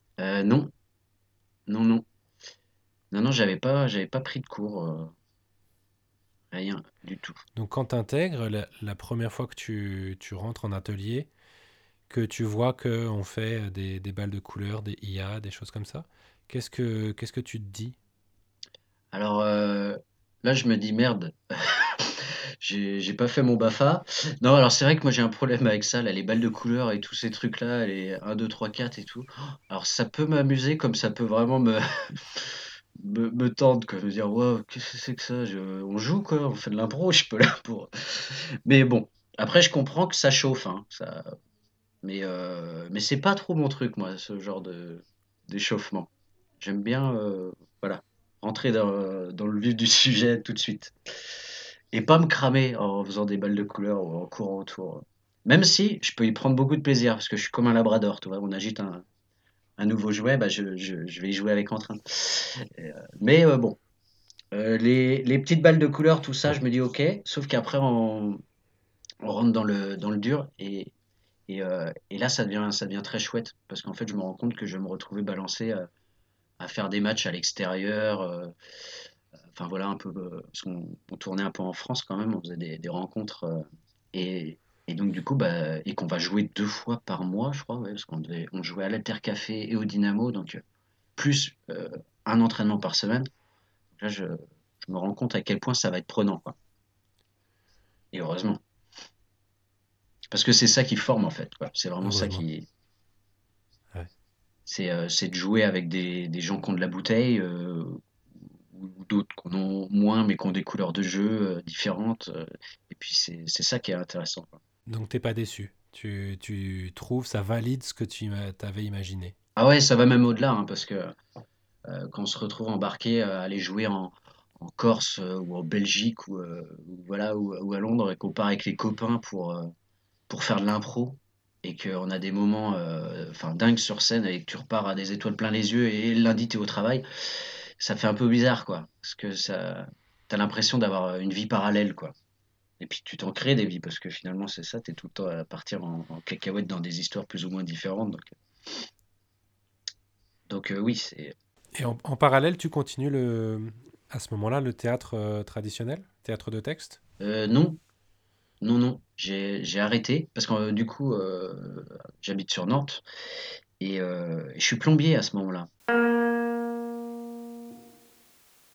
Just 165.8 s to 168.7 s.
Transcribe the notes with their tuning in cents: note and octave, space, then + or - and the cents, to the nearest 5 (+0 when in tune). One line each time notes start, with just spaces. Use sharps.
A#3 +15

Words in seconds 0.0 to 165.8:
Non, non, non. Non, non, j'avais pas, j'avais pas pris de cours. Rien du tout. Donc quand tu intègres, la, première fois que tu, tu, rentres en atelier, que tu vois qu'on fait des, des, balles de couleur, des IA, des choses comme ça, qu'est-ce que, qu'est-ce que tu te dis? Alors euh, là, je me dis merde. j'ai pas fait mon BAFA. Non, alors c'est vrai que moi j'ai un problème avec ça, là, les balles de couleur et tous ces trucs-là, les 1, 2, 3, 4 et tout. Alors ça peut m'amuser comme ça peut vraiment me, me, me tente, quoi. Me dire, wow, qu'est-ce que c'est que ça On joue, quoi, on fait de l'impro, je peux là pour. Mais bon, après, je comprends que ça chauffe, hein, mais, euh, mais c'est pas trop mon truc, moi, ce genre de d'échauffement. J'aime bien, euh, voilà, rentrer dans, dans, le vif du sujet tout de suite. Et pas me cramer en faisant des balles de couleur ou en courant autour. Même si je peux y prendre beaucoup de plaisir, parce que je suis comme un labrador, tu vois, on agite un, un nouveau jouet, bah je, je, vais y jouer avec entrain. Euh, mais euh, bon, Euh, les, les petites balles de couleur, tout ça, je me dis ok, sauf qu'après on, on rentre dans le, dans le dur et, et, et là ça devient, ça devient très chouette parce qu'en fait je me rends compte que je vais me retrouver balancé à, faire des matchs à l'extérieur. enfin voilà un peu, parce qu'on on tournait un peu en France quand même, on faisait des, des rencontres et, et donc du coup bah, et qu'on va jouer deux fois par mois, je crois, ouais, parce qu'on devait, on jouait à l'Altercafé et au Dynamo, donc euh, plus euh, un entraînement par semaine. Là je, je me rends compte à quel point ça va être prenant quoi. Et heureusement. Parce que c'est ça qui forme en fait. C'est vraiment ça qui. Ouais. C'est euh, c'est de jouer avec des, des gens qui ont de la bouteille, euh, ou, d'autres qui en ont moins, mais qui ont des couleurs de jeu différentes. et puis c'est c'est ça qui est intéressant, quoi. Donc t'es pas déçu. Tu, tu trouves, ça valide ce que tu t'avais imaginé. Ah ouais, ça va même au-delà, hein, parce que euh, quand on se retrouve embarqué à aller jouer en, Corse euh, ou en Belgique ou, euh, voilà ou, à Londres et qu'on part avec les copains pour, euh, faire de l'impro et qu'on a des moments euh, dingues sur scène et que tu repars à des étoiles plein les yeux et lundi tu es au travail, ça fait un peu bizarre quoi. Parce que ça t'as l'impression d'avoir une vie parallèle quoi. Et puis tu t'en crées des vies parce que finalement c'est ça, t'es tout le temps à partir en, en cacahuète dans des histoires plus ou moins différentes. Donc, donc euh, oui, c'est. Et en, en parallèle, tu continues le, à ce moment-là le théâtre euh, traditionnel, théâtre de texte? Euh, non, non, non, j'ai arrêté parce que euh, du coup euh, j'habite sur Nantes et, euh, je suis plombier à ce moment-là.